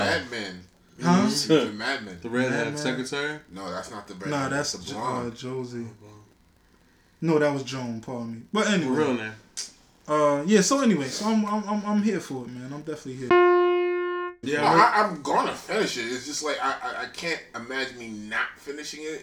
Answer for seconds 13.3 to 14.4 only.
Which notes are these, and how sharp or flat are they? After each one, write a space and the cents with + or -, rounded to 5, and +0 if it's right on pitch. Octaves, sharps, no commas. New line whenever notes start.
F4 +25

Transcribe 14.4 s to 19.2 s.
Yeah, for No, it. I, I'm gonna finish it. It's just like I, I I can't imagine me not finishing it.